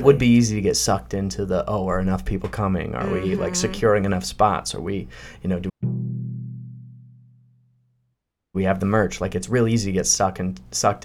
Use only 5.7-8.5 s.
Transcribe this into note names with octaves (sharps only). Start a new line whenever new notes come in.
B2 E3 G3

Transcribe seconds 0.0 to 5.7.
would be easy to get sucked into the oh, are enough people coming? Are we Mm-hmm. like securing enough spots? Are we, you know, do